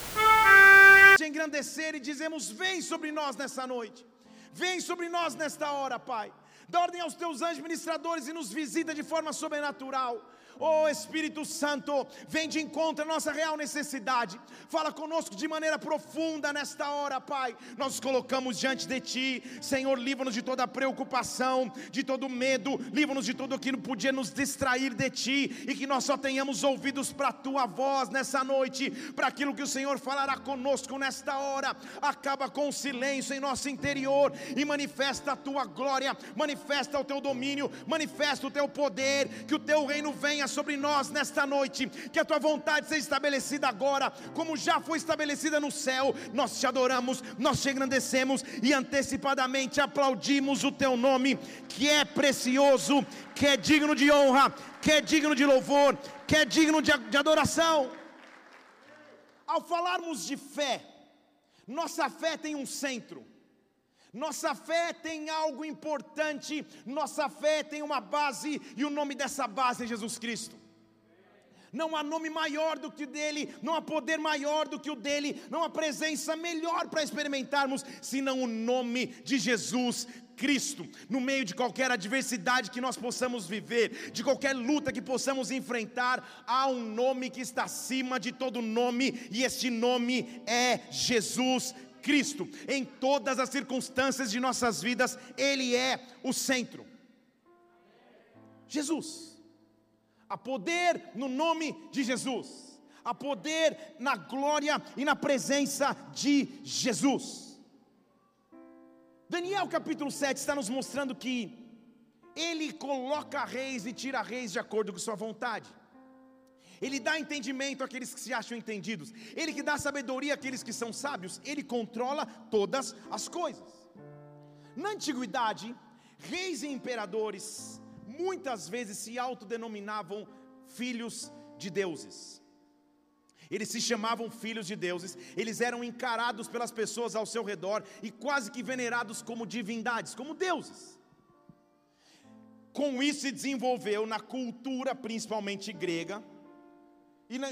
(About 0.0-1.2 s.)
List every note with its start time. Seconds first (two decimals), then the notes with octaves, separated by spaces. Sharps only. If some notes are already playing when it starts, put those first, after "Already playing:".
0.16 A4
0.44 G4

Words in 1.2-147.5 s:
te engrandecer e dizemos: vem sobre nós nessa noite, vem sobre nós nesta hora, Pai. Dá ordem aos teus anjos ministradores e nos visita de forma sobrenatural. Oh Espírito Santo, vem de encontro à nossa real necessidade. Fala conosco de maneira profunda nesta hora, Pai. Nós colocamos diante de Ti, Senhor. Livra-nos de toda preocupação, de todo medo. Livra-nos de tudo que podia nos distrair de Ti e que nós só tenhamos ouvidos para a Tua voz nessa noite, para aquilo que o Senhor falará conosco nesta hora. Acaba com o silêncio em nosso interior e manifesta a Tua glória, manifesta o Teu domínio, manifesta o Teu poder. Que o Teu reino venha sobre nós nesta noite, que a tua vontade seja estabelecida agora, como já foi estabelecida no céu. Nós te adoramos, nós te engrandecemos e antecipadamente aplaudimos o teu nome, que é precioso, que é digno de honra, que é digno de louvor, que é digno de, de adoração. Ao falarmos de fé, nossa fé tem um centro. Nossa fé tem algo importante, nossa fé tem uma base, e o nome dessa base é Jesus Cristo. Não há nome maior do que o dele, não há poder maior do que o dele, não há presença melhor para experimentarmos, senão o nome de Jesus Cristo. No meio de qualquer adversidade que nós possamos viver, de qualquer luta que possamos enfrentar, há um nome que está acima de todo nome, e este nome é Jesus Cristo, em todas as circunstâncias de nossas vidas, Ele é o centro. Jesus, há poder no nome de Jesus, há poder na glória e na presença de Jesus. Daniel capítulo 7 está nos mostrando que Ele coloca reis e tira reis de acordo com Sua vontade. Ele dá entendimento àqueles que se acham entendidos, Ele que dá sabedoria àqueles que são sábios, Ele controla todas as coisas. Na antiguidade, reis e imperadores muitas vezes se autodenominavam filhos de deuses. Eles se chamavam filhos de deuses, eles eram encarados pelas pessoas ao seu redor e quase que venerados como divindades, como deuses. Com isso se desenvolveu na cultura, principalmente grega, e na,